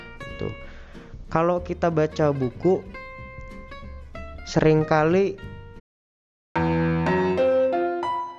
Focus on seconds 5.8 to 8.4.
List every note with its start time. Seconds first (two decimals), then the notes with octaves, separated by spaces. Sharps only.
6.56 E2
7.06 F#2
7.38 C4
7.73 F4
8.03 B5